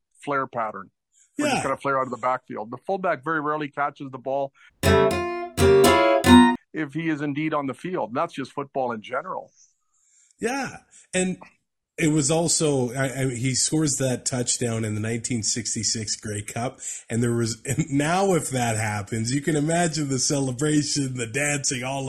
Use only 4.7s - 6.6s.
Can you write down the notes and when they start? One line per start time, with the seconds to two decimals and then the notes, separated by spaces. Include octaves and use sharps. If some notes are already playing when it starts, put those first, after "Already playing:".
4.83 C#3 G3 A3
5.11 F4
5.58 C#3 A#3 G4
5.84 E4 F4 G#4 C#5 F5
6.24 B3 F4 A#5